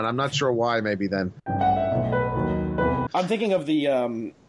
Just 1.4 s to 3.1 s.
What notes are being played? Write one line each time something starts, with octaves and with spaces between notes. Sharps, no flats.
A1 G2 E3 G5
F#5
E5
B1 A2 E3
B4
D#2 D#3 F#3
E2 C3 E3 B4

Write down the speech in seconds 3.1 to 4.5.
I'm thinking of the um,